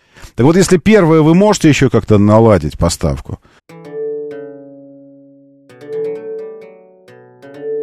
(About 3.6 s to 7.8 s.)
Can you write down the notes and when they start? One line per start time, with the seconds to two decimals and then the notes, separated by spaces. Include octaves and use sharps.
3.69 E3
3.85 D3
4.31 C#3
5.69 B2
5.81 D3
5.92 E3
6.04 F#3
6.15 A3
6.39 G3
6.61 F#3
7.08 B2
7.42 C#3
7.54 D3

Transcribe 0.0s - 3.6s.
Так вот, если первое вы можете еще как-то наладить поставку,